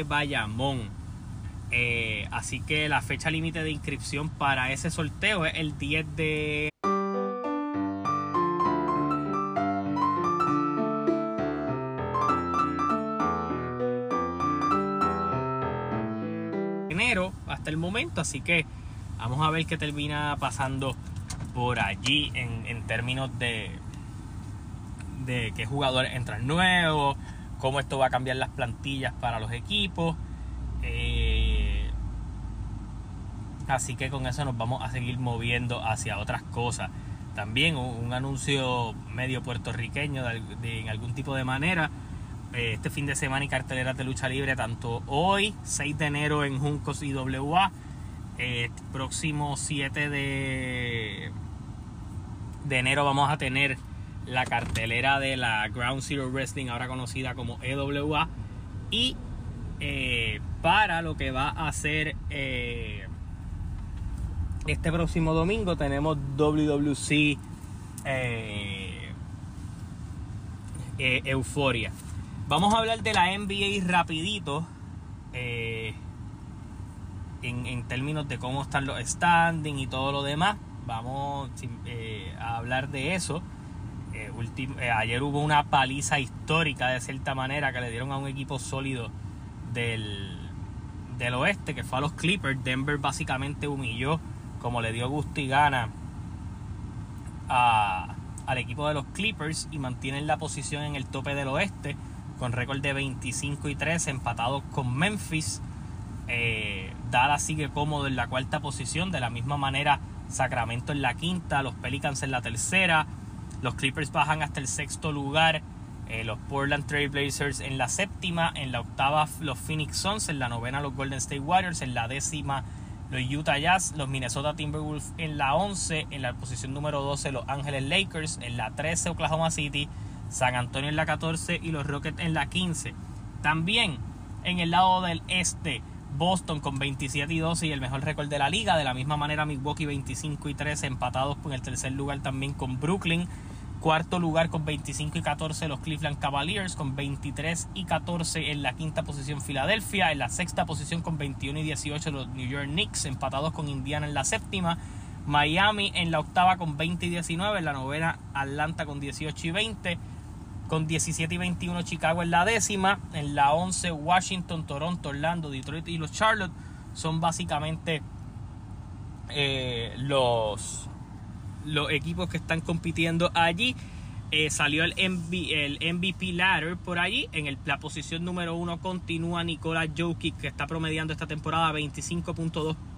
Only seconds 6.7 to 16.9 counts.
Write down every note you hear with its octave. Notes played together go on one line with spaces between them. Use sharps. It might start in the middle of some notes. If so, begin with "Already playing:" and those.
G3 D6
B3
D4
G2
D3 D6
F3 C6
C6
D2 B5
C6
D3
E6
G3
D6
G2 F5
D3
B5
C6
F3
D6
E6
D3 D6
A3
E4
D2
C3
E1
C6
D6
F2 E6
D6
D3 E6
D6
A3 E6
E2 D6
B2
B3
F2 D6
D3 D6
D6
G3 E6
E2 E6
C3
E1
A2
E3
G3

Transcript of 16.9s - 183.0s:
enero hasta el momento. Así que vamos a ver qué termina pasando por allí en, términos de, de qué jugadores entran nuevos, cómo esto va a cambiar las plantillas para los equipos. Eh, así que con eso nos vamos a seguir moviendo hacia otras cosas también un, anuncio medio puertorriqueño de, en algún tipo de manera. Eh, este fin de semana y carteleras de lucha libre, tanto hoy, 6 de enero en Juncos y WA, eh, próximo 7 de, de enero vamos a tener la cartelera de la Ground Zero Wrestling, ahora conocida como EWA, y eh, para lo que va a ser eh, este próximo domingo tenemos WWC eh, eh, Euforia. Vamos a hablar de la NBA rapidito. Eh, en, términos de cómo están los standing y todo lo demás. Vamos a hablar de eso. ayer hubo una paliza histórica de cierta manera que le dieron a un equipo sólido del, del oeste, que fue a los Clippers. Denver básicamente humilló como le dio gusto y gana al equipo de los Clippers y mantienen la posición en el tope del oeste con récord de 25 y 3 empatados con Memphis. Eh, Dallas sigue cómodo en la cuarta posición, de la misma manera Sacramento en la quinta, los Pelicans en la tercera, los Clippers bajan hasta el sexto lugar, eh, los Portland Trail Blazers en la séptima, en la octava los Phoenix Suns, en la novena los Golden State Warriors, en la décima los Utah Jazz, los Minnesota Timberwolves en la 11, en la posición número 12 los Ángeles Lakers, en la 13 Oklahoma City, San Antonio en la 14 y los Rockets en la 15. También en el lado del este, Boston con 27 y 12 y el mejor récord de la liga. De la misma manera, Milwaukee 25 y 13 empatados en el tercer lugar también con Brooklyn. Cuarto lugar con 25 y 14 los Cleveland Cavaliers, con 23 y 14 en la quinta posición Filadelfia, en la sexta posición con 21 y 18 los New York Knicks, empatados con Indiana en la séptima, Miami en la octava con 20 y 19, en la novena Atlanta con 18 y 20, con 17 y 21 Chicago en la décima, en la 11 Washington, Toronto, Orlando, Detroit y los Charlotte. Son básicamente eh, los, los equipos que están compitiendo allí. Eh, salió el, el MVP ladder por allí. En el, la posición número uno continúa Nikola Jokic, que está promediando esta temporada 25.2